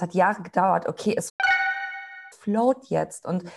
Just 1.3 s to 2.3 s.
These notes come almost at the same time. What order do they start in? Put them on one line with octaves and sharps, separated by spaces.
G5 F#6 C#7 A#6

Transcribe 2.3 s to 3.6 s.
float jetzt. Und